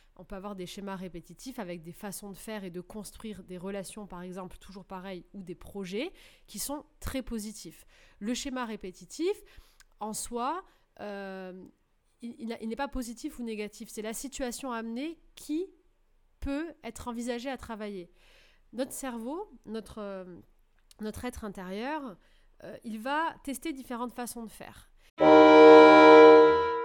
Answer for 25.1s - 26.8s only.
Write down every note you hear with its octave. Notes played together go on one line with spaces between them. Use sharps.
D#2 E4 A#4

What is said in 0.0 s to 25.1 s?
On peut avoir des schémas répétitifs avec des façons de faire et de construire des relations, par exemple, toujours pareil, ou des projets qui sont très positifs. Le schéma répétitif, en soi, euh, il, n'est pas positif ou négatif. C'est la situation amenée qui peut être envisagée à travailler. Notre cerveau, notre, euh, notre être intérieur, euh, il va tester différentes façons de faire